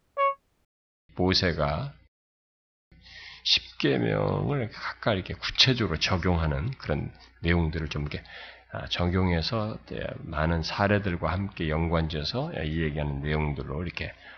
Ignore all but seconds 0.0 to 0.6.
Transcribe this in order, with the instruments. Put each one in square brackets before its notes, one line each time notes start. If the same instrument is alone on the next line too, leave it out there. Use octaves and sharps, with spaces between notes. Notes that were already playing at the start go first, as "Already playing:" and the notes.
[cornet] C#5